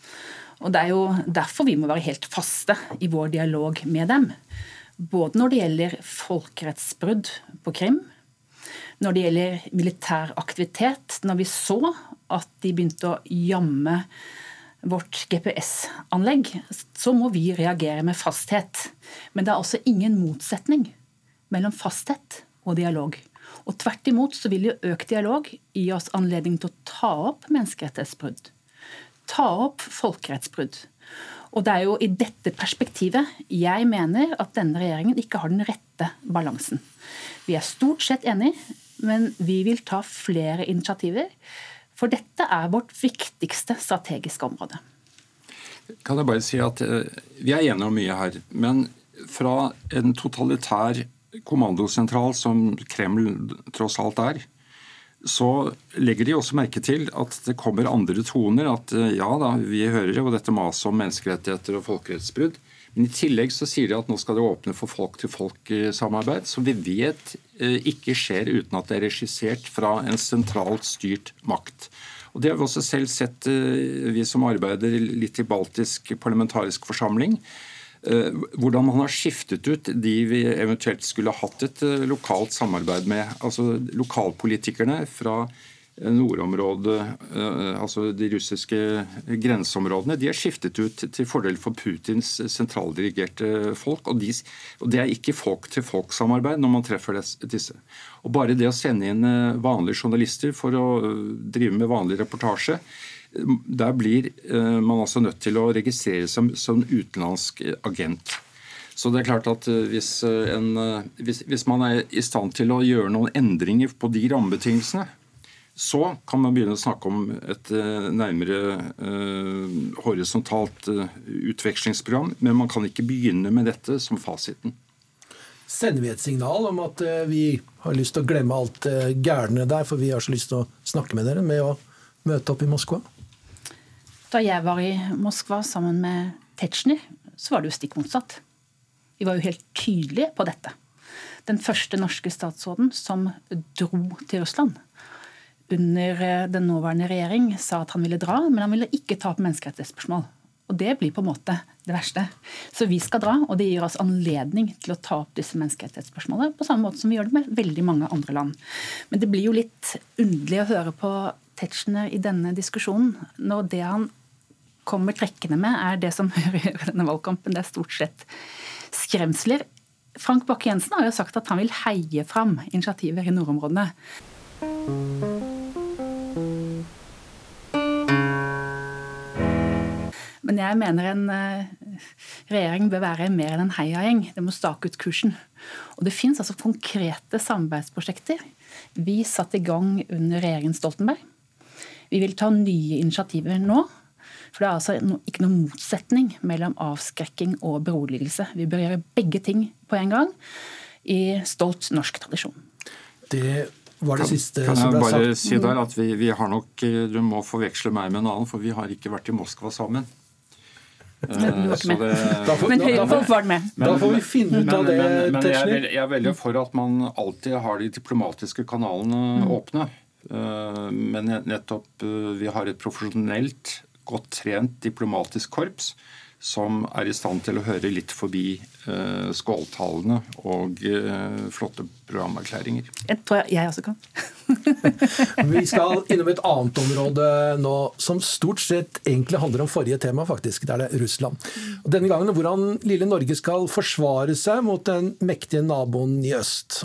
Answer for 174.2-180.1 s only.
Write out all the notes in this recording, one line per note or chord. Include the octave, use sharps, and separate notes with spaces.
D#4
C#3
G#3
C4
F4
C4
E3
D4
C#3
E2 G#2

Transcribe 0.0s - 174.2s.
Og Det er jo derfor vi må være helt faste i vår dialog med dem. Både når det gjelder folkerettsbrudd på Krim, når det gjelder militær aktivitet, når vi så at de begynte å jamme vårt GPS-anlegg, så må vi reagere med fasthet. Men det er altså ingen motsetning mellom fasthet og dialog. Og Tvert imot så vil jo økt dialog gi oss anledning til å ta opp menneskerettighetsbrudd ta opp folkerettsbrudd. Og Det er jo i dette perspektivet jeg mener at denne regjeringen ikke har den rette balansen. Vi er stort sett enige, men vi vil ta flere initiativer. For dette er vårt viktigste strategiske område. Kan jeg bare si at eh, Vi er enige om mye her. Men fra en totalitær kommandosentral som Kreml tross alt er, så legger de også merke til at det kommer andre toner. At eh, ja da, vi hører jo dette maset om menneskerettigheter og folkerettsbrudd. Men i tillegg så sier de at nå skal det åpne for folk-til-folk-samarbeid, som vi vet eh, ikke skjer uten at det er regissert fra en sentralt styrt makt. Og Det har vi også selv sett, eh, vi som arbeider litt i baltisk parlamentarisk forsamling. Eh, hvordan man har skiftet ut de vi eventuelt skulle hatt et eh, lokalt samarbeid med. Altså Lokalpolitikerne fra nordområdet, altså de russiske grenseområdene, de er skiftet ut til fordel for Putins sentraldirigerte folk. Og, de, og det er ikke folk-til-folk-samarbeid når man treffer disse. Og Bare det å sende inn vanlige journalister for å drive med vanlig reportasje, der blir eh, man altså nødt til å registrere seg som utenlandsk agent. Så det er klart at eh, hvis, eh, en, hvis, hvis, man er i stand til å gjøre noen endringer på de rammebetingelsene, så kan man begynne å snakke om et nærmere eh, horisontalt uh, utvekslingsprogram. Men man kan ikke begynne med dette som fasiten. Sender vi et signal om at uh, vi har lyst til å glemme alt gærne der, for vi har så lyst til å snakke med dere, med å møte opp i Moskva? Da jeg var i Moskva sammen med Tetzschner, så var det jo stikk motsatt. Vi var jo helt tydelige på dette. Den første norske statsråden som dro til Russland under eh, den nåværende regjering, sa at han ville dra, men han ville ikke ta opp menneskerettighetsspørsmål. Og det blir på en måte det verste. Så vi skal dra, og det gir oss anledning til å ta opp disse menneskerettighetsspørsmålene på samme måte som vi gjør det med veldig mange andre land. Men det blir jo litt underlig å høre på Tetzschner i denne diskusjonen når det han kommer trekkende med, er det som hører i denne valgkampen. Det er stort sett skremsler. Frank Bakke-Jensen har jo sagt at han vil heie fram initiativer i nordområdene.